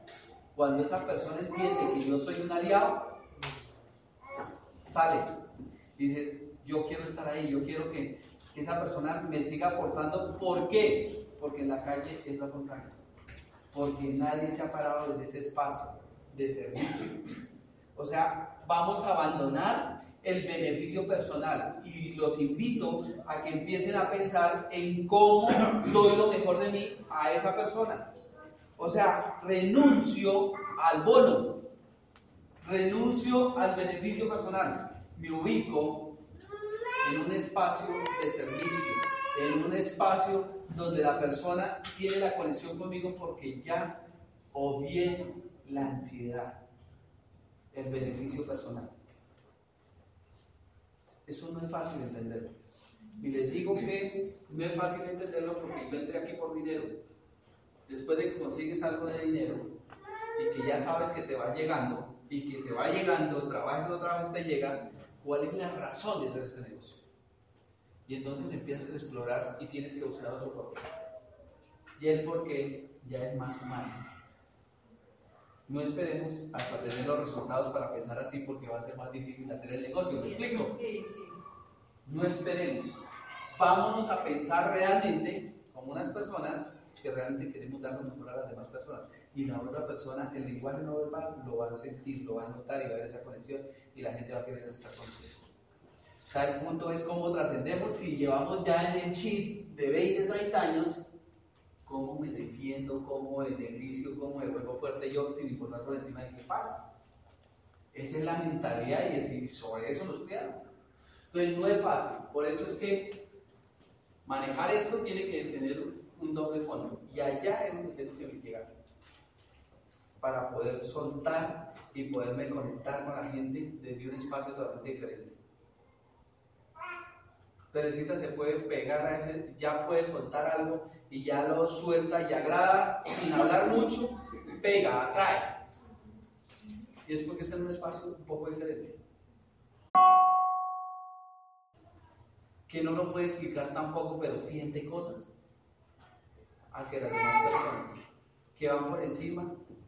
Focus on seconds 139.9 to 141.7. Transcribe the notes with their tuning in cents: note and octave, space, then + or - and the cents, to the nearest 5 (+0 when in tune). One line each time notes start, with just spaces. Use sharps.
F#5 +0 C#6 +0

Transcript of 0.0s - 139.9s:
Cuando esa persona entiende que yo soy un aliado, sale dice, yo quiero estar ahí, yo quiero que, esa persona me siga aportando. ¿Por qué? Porque en la calle es lo contrario. Porque nadie se ha parado desde ese espacio de servicio. O sea, vamos a abandonar el beneficio personal y los invito a que empiecen a pensar en cómo doy lo mejor de mí a esa persona. O sea, renuncio al bono, renuncio al beneficio personal me ubico en un espacio de servicio, en un espacio donde la persona tiene la conexión conmigo porque ya obvié la ansiedad, el beneficio personal. Eso no es fácil de entenderlo. Y les digo que no es fácil entenderlo porque yo entré aquí por dinero. Después de que consigues algo de dinero y que ya sabes que te va llegando y que te va llegando, trabajes o no trabajes, te llega, cuál es la razón de hacer este negocio. Y entonces empiezas a explorar y tienes que buscar otro porqué. Y el porqué ya es más humano. No esperemos hasta tener los resultados para pensar así porque va a ser más difícil hacer el negocio. ¿Me explico? Sí, sí. No esperemos. Vámonos a pensar realmente como unas personas que realmente queremos dar lo mejor a las demás personas. Y la otra persona, el lenguaje no verbal, lo va a sentir, lo va a notar y va a ver esa conexión y la gente va a querer estar contigo. O sea, el punto es cómo trascendemos si llevamos ya en el chip de 20, 30 años, cómo me defiendo, cómo beneficio, cómo me juego fuerte yo sin importar por encima de qué pasa. Esa es la mentalidad y sobre eso nos cuidamos. Entonces no es fácil, por eso es que manejar esto tiene que tener un doble fondo. Y allá es donde tengo que llegar. Para poder soltar y poderme conectar con la gente desde un espacio totalmente diferente. Teresita se puede pegar a ese, ya puede soltar algo y ya lo suelta y agrada sin hablar mucho, pega, atrae. Y es porque está en un espacio un poco diferente.